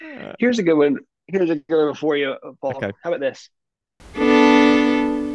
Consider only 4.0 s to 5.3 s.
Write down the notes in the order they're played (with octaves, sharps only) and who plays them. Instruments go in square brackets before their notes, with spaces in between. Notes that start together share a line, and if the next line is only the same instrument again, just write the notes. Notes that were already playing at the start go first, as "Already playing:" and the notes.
[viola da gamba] B3 D4 A4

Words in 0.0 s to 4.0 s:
Uh, here's a good one. Here's a good one for you, Paul. Okay. How about this?